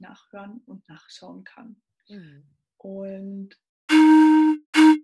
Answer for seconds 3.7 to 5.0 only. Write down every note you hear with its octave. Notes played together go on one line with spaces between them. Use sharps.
D#4
D#4